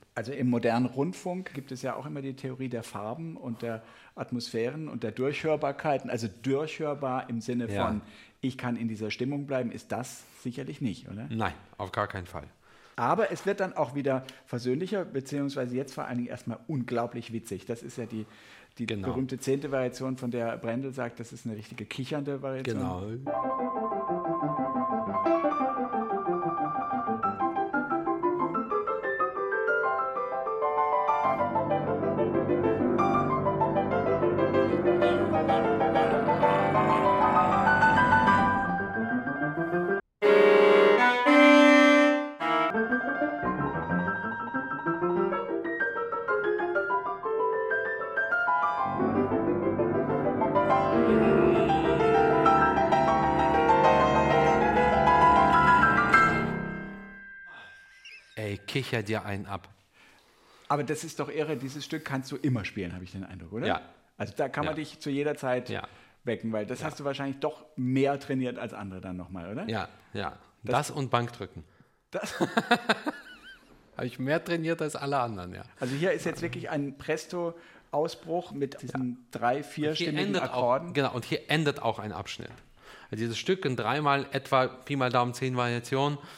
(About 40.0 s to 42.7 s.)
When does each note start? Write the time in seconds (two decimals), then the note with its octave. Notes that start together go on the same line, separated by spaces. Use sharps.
40.23 D#3 F3 G3 G#3 A#3 C#4
40.97 B3
41.26 C4 D4
42.40 D#3 E3 A#3 E4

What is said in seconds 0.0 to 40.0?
Also im modernen Rundfunk gibt es ja auch immer die Theorie der Farben und der Atmosphären und der Durchhörbarkeiten. Also durchhörbar im Sinne Ja. von, ich kann in dieser Stimmung bleiben, ist das sicherlich nicht, oder? Nein, auf gar keinen Fall. Aber es wird dann auch wieder versöhnlicher, beziehungsweise jetzt vor allen Dingen erstmal unglaublich witzig. Das ist ja die, die Genau. berühmte zehnte Variation, von der Brendel sagt, das ist eine richtige kichernde Variation. Genau.